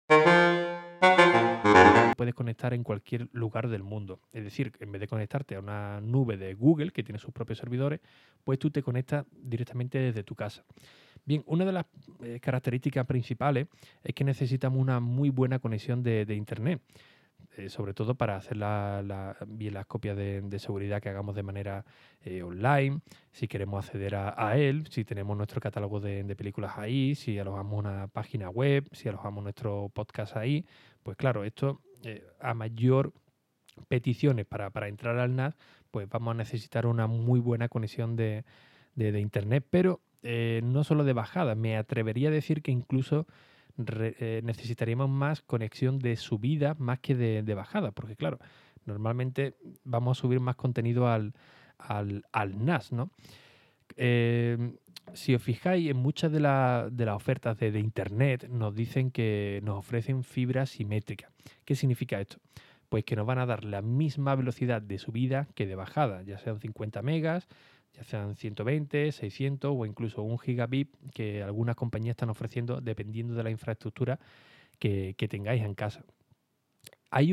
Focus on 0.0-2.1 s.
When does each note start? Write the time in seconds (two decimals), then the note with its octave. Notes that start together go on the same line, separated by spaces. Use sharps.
0.10 D#3
0.26 F3
1.03 F#3
1.18 F3
1.33 A#2
1.64 G#2
1.74 F#2
1.84 G#2
1.95 A#2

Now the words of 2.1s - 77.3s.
puedes conectar en cualquier lugar del mundo. Es decir, en vez de conectarte a una nube de Google, que tiene sus propios servidores, pues tú te conectas directamente desde tu casa. Bien, una de las eh, características principales es que necesitamos una muy buena conexión de Internet. Eh, sobre todo para hacer la, las copias de, seguridad que hagamos de manera eh, online, si queremos acceder a, él, si tenemos nuestro catálogo de, películas ahí, si alojamos una página web, si alojamos nuestro podcast ahí, pues claro, esto eh, a mayor peticiones para, entrar al NAS, pues vamos a necesitar una muy buena conexión de, internet, pero no solo de bajada, me atrevería a decir que incluso eh, necesitaríamos más conexión de subida más que de, bajada, porque claro, normalmente vamos a subir más contenido al, al, NAS, ¿no? Eh, si os fijáis, en muchas de, de las ofertas de, de, Internet nos dicen que nos ofrecen fibra simétrica. ¿Qué significa esto? Pues que nos van a dar la misma velocidad de subida que de bajada, ya sean 50 megas, ya sean 120, 600 o incluso un gigabit que algunas compañías están ofreciendo dependiendo de la infraestructura que, tengáis en casa. Hay